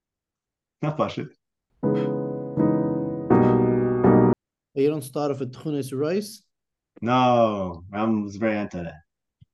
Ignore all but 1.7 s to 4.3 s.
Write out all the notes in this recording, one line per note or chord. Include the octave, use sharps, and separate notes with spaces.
C#3 E3 G#3 B3 D#4
C#3 E3 G#3 B3 D#4
B1 B2 G3 A#3 D#4
B1 B2 G3 A#3 D#4